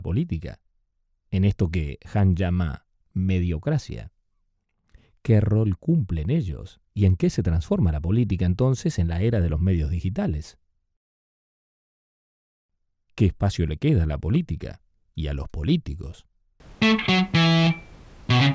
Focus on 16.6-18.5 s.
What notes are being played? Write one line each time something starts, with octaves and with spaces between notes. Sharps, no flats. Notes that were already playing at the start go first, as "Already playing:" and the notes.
A3
F#3
E3
B2
C#3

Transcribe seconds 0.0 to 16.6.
política? En esto que Han llama mediocracia. ¿Qué rol cumplen ellos? ¿Y en qué se transforma la política entonces en la era de los medios digitales? ¿qué espacio le queda a la política y a los políticos?